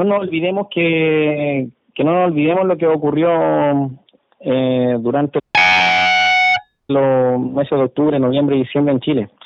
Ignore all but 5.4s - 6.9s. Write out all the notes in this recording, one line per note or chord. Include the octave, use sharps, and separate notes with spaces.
F#5 G#5